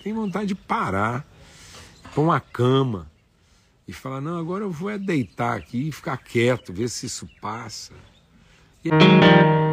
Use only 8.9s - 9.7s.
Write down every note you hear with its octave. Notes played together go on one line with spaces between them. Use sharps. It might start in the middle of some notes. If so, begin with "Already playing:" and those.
Already playing: D#3
F#3 G#3
D#3 F3 G3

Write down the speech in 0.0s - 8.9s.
tem vontade de parar, pôr uma cama e falar: não, agora eu vou é deitar aqui e ficar quieto, ver se isso passa. E